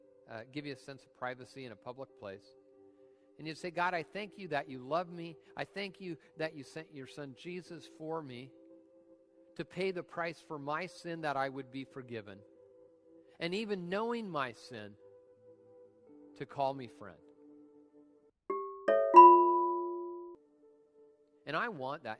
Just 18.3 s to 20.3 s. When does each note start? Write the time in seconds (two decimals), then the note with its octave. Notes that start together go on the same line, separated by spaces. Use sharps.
18.50 G4
18.88 A4 C#5 E5
19.14 F4 B5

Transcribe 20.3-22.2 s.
And I want that.